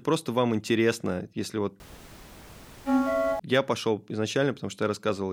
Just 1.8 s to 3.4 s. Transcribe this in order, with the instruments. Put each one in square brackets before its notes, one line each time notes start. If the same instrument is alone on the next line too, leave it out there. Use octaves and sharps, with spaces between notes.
[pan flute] C4 [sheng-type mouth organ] C#4
[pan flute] E5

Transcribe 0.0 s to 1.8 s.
просто вам интересно, если вот